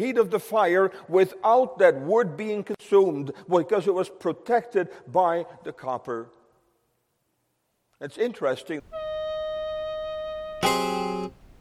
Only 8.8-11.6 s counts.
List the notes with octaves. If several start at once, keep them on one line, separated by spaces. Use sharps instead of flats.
D#5
F#3 C4 G4 G#4 C5